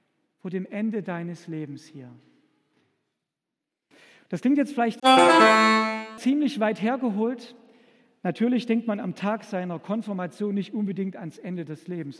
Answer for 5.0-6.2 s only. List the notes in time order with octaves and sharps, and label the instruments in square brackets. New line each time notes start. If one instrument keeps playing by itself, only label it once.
[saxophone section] C4
F3
E4
A3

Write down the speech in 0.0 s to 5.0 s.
vor dem Ende deines Lebens hier. Das klingt jetzt vielleicht